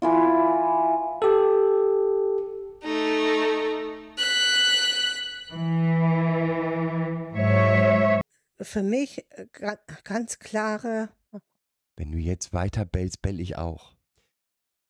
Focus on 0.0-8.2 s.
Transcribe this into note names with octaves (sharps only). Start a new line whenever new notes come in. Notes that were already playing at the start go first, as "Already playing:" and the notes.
E3 E4 F4
G4 A4
A3 D#4
F#6 B6
E3
G#2 F#3 C#5 E5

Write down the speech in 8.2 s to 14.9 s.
für mich äh, ganz klare. Wenn du jetzt weiter bellst, bell ich auch.